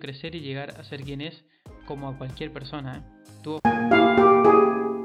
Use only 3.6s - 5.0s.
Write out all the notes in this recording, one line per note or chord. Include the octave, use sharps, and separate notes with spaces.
A#3 G#5
E4 G4 F5
A#3 G4
E4 G4 G#4